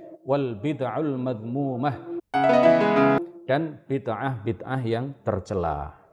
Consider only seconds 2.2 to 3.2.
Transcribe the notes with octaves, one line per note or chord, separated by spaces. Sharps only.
C#3 F#5
E5
B3 D#5
E3 E4 E5
G#3
C#3